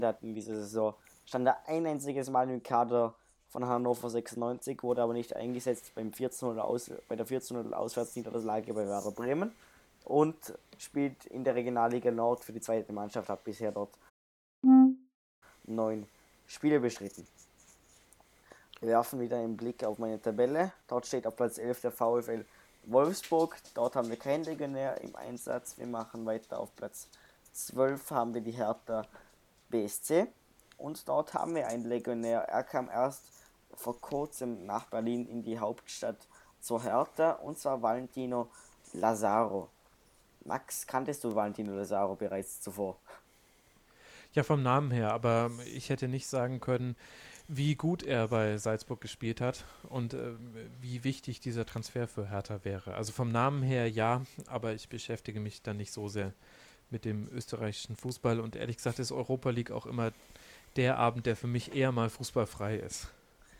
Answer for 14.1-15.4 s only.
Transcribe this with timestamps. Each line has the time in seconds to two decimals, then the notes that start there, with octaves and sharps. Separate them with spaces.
14.65 C4